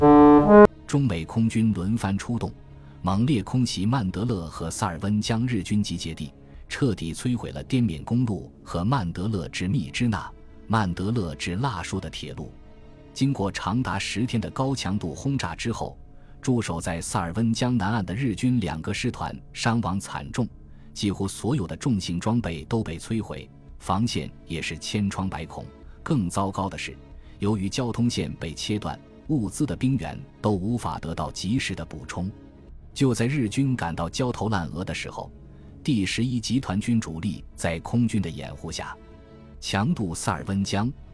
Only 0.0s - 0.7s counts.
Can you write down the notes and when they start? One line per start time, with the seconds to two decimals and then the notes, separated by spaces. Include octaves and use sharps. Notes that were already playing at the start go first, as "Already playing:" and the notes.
Already playing: D3
0.44 G#3